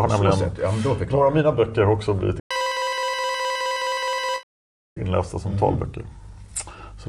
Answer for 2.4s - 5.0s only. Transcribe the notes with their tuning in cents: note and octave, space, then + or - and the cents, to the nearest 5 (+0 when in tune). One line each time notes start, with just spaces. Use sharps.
C5 +0 B5 +0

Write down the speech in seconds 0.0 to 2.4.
har nämligen sätt. Ja, några av mina böcker har också blivit